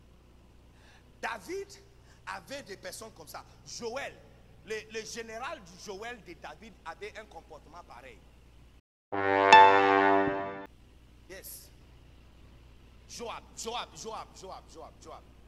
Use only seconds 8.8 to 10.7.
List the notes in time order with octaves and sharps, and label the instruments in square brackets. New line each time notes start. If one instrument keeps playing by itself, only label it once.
[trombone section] G2
[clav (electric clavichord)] A5